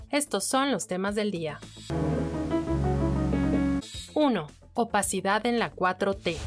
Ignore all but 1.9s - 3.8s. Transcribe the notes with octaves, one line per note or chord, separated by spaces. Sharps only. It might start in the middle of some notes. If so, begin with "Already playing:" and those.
Already playing: D#2 C#3 E3
D#3
C4
C#4
D#4
E4
C#2 C#3 F#3 E4
F#4
E4
D#4
C#4
D#4
C#4